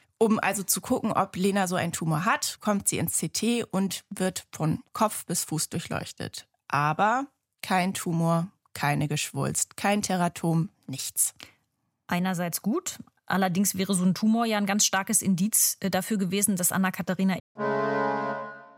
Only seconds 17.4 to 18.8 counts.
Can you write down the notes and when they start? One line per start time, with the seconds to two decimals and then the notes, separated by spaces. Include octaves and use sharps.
17.58 C#3 G#3 A3